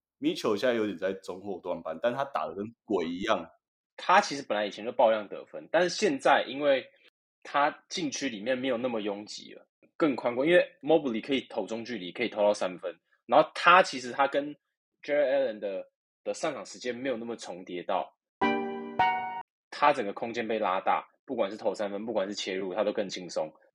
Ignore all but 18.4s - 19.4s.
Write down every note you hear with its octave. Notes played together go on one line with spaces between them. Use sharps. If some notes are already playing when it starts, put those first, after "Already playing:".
A#3 D4 G4 G5 B5
F#5 A#5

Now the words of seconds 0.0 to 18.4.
Mitchell 现在有点在中后段班，但他打的跟鬼一样。他其实本来以前就爆量得分，但是现在因为他禁区里面没有那么拥挤了，更宽阔。因为 Mobley 可以投中距离，可以投到三分，然后他其实他跟 Jared Allen 的 的上场时间没有那么重叠到，